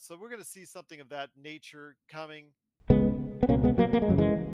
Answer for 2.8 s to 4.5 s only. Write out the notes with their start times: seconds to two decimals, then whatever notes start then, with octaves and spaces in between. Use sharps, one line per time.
2.90 C#2 C#3 G#3 B3
3.43 B3
3.49 C#2 B2 A#3 C#4
3.64 G#3 B3
3.78 F#3 A#3
3.93 A#3
4.02 G#3
4.08 F#2 C#3 F#3
4.18 E3 G#3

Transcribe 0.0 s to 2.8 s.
So we're going to see something of that nature coming